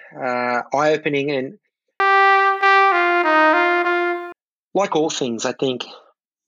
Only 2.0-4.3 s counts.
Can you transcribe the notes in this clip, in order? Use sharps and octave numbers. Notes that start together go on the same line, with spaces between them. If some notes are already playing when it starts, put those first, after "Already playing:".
Already playing: G4
G4
F4
D#4
F4
F4